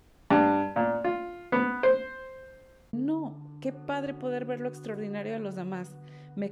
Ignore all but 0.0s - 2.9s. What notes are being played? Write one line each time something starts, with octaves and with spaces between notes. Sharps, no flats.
G2
A#2
F4
B3
C5